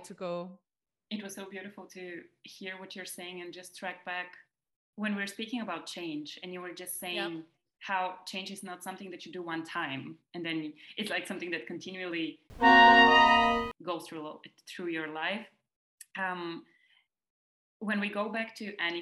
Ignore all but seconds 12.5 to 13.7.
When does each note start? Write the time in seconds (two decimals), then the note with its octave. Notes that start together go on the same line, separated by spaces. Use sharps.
12.61 A#3 C4 F#4 A#5
13.09 A#3 D#5 B5